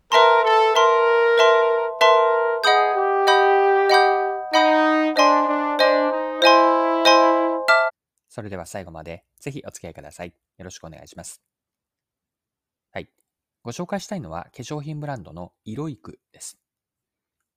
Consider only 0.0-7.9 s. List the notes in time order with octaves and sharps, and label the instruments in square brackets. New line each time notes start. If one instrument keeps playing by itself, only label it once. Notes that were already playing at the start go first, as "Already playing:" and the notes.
[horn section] A#4 [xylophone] B4 E5 A5 C6
[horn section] A4
[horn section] A#4 [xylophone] B4 E5 A5 C6
[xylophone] B4 E5 A5 C6
[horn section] A#4 [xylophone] B4 E5 A5 C6
[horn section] G#4 [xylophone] D#5 F#5 B5 D#6 G6
[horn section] G4
[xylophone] D#5 F#5 B5 D#6 G6
D#5 F#5 B5 D#6 G6
[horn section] D#4 [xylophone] D#5 F#5 B5 D#6 G6
[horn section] D4 [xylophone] C5 D#5 G#5 C6
[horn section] D4
[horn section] D4 [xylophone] C5 D#5 G#5 C6
[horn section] D#4
[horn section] E4 [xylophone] C5 D#5 G#5 C6
[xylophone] C5 D#5 G#5 C6
E5 A5 D6 F6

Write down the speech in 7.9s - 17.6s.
それでは最後までぜひお付き合いください。よろしくお願いします。はい。ご紹介したいのは化粧品ブランドの色イクです。